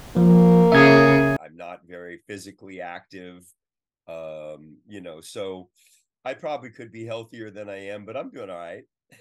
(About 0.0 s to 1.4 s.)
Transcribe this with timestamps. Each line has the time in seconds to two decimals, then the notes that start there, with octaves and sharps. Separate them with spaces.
0.17 F3 A#3
0.72 C#3 G#4 E5 G#6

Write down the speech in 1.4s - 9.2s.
I'm not very physically active. Um, you know, so I probably could be healthier than I am, but I'm doing all right.